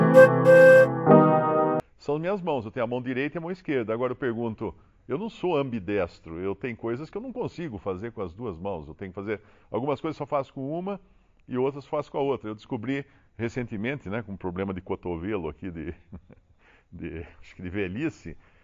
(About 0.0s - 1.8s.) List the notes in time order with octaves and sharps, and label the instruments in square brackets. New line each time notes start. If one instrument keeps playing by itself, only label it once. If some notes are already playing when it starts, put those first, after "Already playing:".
Already playing: [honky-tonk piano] C3 E3 A3
[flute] C5
C5
[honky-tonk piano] D#3 G3 B3 D#4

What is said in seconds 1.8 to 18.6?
são as minhas mãos. Eu tenho a mão direita e a mão esquerda. Agora eu pergunto, eu não sou ambidestro, eu tenho coisas que eu não consigo fazer com as duas mãos. Eu tenho que fazer. Algumas coisas só faço com uma e outras faço com a outra. Eu descobri recentemente, né, com um problema de cotovelo aqui, de, de acho que de velhice,